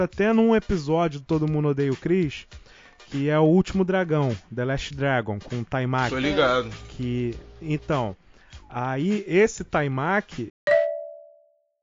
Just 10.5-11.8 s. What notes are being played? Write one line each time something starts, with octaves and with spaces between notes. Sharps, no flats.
D5 E5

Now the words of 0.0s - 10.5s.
até num episódio do Todo Mundo Odeia o Chris, que é o Último Dragão, The Last Dragon, com o Taimak. Tô ligado. Que, então, aí esse Taimak,